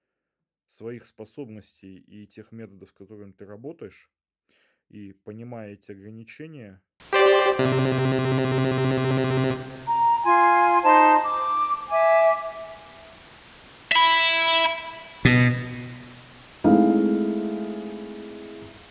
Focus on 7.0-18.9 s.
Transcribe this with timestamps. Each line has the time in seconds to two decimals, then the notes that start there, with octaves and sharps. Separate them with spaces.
7.13 G4 C5 D5
7.59 C3
9.87 A#5
10.25 F4 G#5 C6
10.84 D#4 C5 A5 C6
11.23 D6
11.90 E5 G#5 D6
13.92 E5 B5
15.25 B2
16.64 G#3 A3 C4 D#4 E4 F5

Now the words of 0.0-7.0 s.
своих способностей и тех методов, с которыми ты работаешь, и понимая эти ограничения,